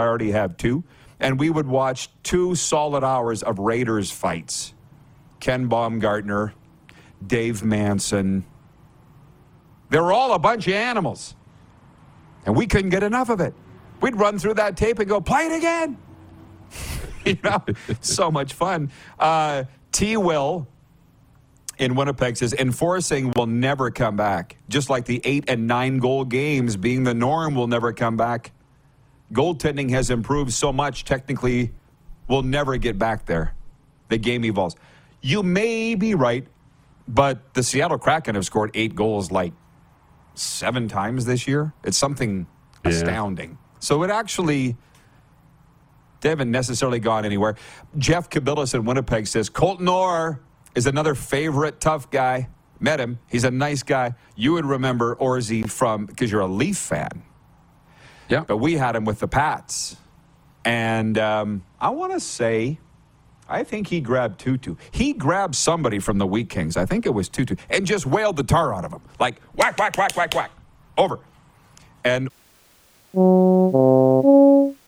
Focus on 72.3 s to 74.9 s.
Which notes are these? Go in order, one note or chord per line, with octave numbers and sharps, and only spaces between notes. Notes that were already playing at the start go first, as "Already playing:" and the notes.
F#3
C3
C#4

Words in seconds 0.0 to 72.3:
already have two. And we would watch two solid hours of Raiders fights. Ken Baumgartner, Dave Manson. They were all a bunch of animals. And we couldn't get enough of it. We'd run through that tape and go, play it again. you know, so much fun. Uh, T. Will, in Winnipeg says enforcing will never come back. Just like the eight and nine goal games being the norm will never come back. Goaltending has improved so much, technically, we'll never get back there. The game evolves. You may be right, but the Seattle Kraken have scored eight goals like seven times this year. It's something Yeah. astounding. So it actually. They haven't necessarily gone anywhere. Jeff Kabilis in Winnipeg says Colton Orr is another favorite tough guy. Met him. He's a nice guy. You would remember Orzy from because you're a Leaf fan, Yeah. but we had him with the Pats, and um, I want to say, I think he grabbed Tutu. He grabbed somebody from the Wheat Kings. I think it was Tutu, and just wailed the tar out of him, like whack, whack, whack, whack, whack, over. And